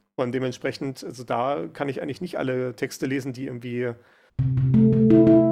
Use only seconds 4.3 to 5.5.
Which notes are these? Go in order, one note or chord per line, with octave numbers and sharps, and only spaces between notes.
C3
C3
A3
A3
E4
E4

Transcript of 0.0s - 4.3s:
Und dementsprechend, also da kann ich eigentlich nicht alle Texte lesen, die irgendwie